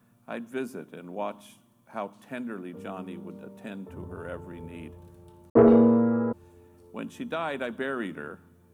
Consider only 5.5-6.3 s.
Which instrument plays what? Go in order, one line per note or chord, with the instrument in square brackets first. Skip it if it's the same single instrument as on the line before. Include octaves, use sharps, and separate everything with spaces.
[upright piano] A#2 A#3 E4 G#4 B4